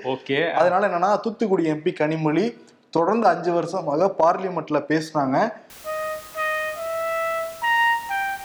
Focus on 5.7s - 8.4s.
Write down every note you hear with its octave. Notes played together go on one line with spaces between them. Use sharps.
D#5
D#5
E5
A#5
G5